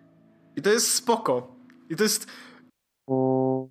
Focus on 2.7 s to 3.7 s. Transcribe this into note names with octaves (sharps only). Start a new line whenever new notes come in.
C3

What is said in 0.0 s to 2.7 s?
I to jest spoko. I to jest...